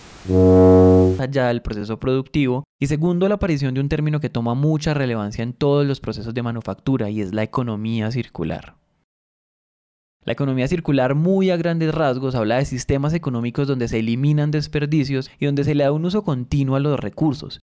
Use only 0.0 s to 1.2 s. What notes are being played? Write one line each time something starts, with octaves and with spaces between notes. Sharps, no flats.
F#2